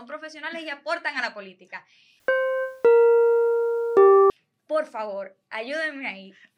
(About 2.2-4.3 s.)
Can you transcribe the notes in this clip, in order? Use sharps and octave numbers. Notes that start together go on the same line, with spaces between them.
C5
A#4
G4